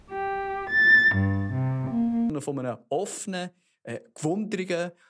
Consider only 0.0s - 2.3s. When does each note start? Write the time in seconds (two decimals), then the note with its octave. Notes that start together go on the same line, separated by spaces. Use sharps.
0.11 G4
0.70 A6
1.16 G2
1.53 C3
1.89 A#3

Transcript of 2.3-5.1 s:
er von einem offenen, äh, gewundrigen,